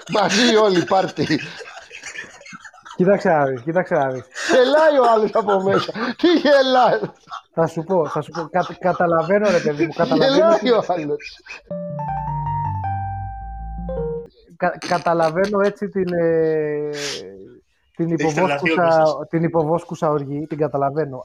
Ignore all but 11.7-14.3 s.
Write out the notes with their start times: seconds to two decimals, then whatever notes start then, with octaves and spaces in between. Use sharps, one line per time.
11.71 F3 D5
11.90 D3
11.99 A5
12.08 A1 G5
12.17 A5
12.27 D3 A#5
12.46 G2 A#5
12.65 G2 A5
12.75 A5
12.84 G2 G5
13.03 A1
13.22 A1
13.41 A1
13.59 A1
13.78 F3
13.89 C5
13.97 D#3 A#4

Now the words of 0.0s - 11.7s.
Μαζί όλοι πάρτι. Κοίταξε να δεις, κοίταξε να δεις. Γελάει ο άλλος από μέσα. Τι γελάει. Θα σου πω, θα σου πω. Κα- καταλαβαίνω ρε παιδί μου, καταλαβαίνω, Γελάει ο άλλος.